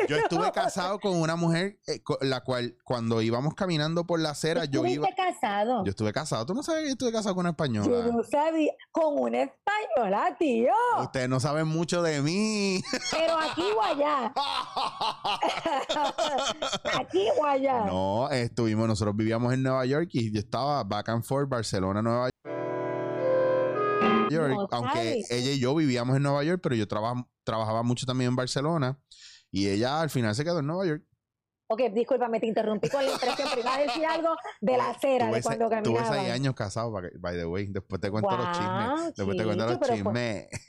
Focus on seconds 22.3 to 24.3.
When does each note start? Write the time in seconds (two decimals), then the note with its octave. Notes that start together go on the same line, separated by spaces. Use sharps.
22.45 B2 D3 E3
23.17 C5
23.75 G#4
24.01 A2 G4 C6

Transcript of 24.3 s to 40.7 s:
York. No aunque ella y yo vivíamos en Nueva York, pero yo traba- trabajaba mucho también en Barcelona. Y ella al final se quedó en Nueva York. Ok, discúlpame, te interrumpí con la impresión, pero iba a decir algo de la acera, de cuando se- tuve caminaba. seis años casado, by the way. Después te cuento los chismes. Después te cuento los fue- chismes.